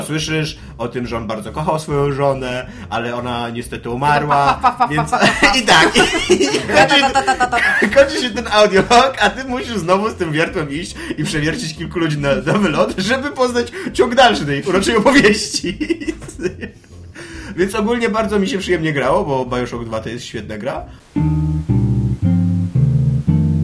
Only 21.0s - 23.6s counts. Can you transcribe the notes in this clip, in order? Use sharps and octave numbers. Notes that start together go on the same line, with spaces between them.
D#2 D#3 A3 D4
C2 A#2 G3 D4
G2 F3 C4
D2 C3 D#3
F2 D#3 A3 D4